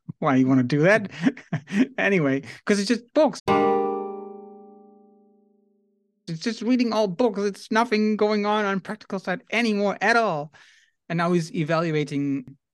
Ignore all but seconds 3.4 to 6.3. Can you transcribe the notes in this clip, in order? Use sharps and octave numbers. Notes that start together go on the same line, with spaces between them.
G3 G#3 A#3 D4